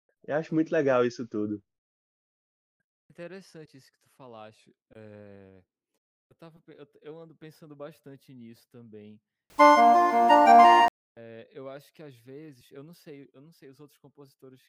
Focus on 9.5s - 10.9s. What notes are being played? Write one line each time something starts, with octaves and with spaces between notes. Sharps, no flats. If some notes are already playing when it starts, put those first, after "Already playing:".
D4 C6
A#3
F4
A#3
D4 A#5
A#3 G5
C6
F4 A#5